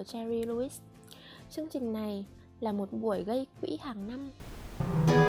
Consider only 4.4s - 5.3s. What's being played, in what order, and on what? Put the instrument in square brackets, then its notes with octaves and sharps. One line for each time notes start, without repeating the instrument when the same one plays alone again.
[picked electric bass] D1 C3 F3
D#3 E3
[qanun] B3 G#4 D5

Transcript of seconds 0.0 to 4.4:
Jerry Lewis. Chương trình này là một buổi gây quỹ hàng năm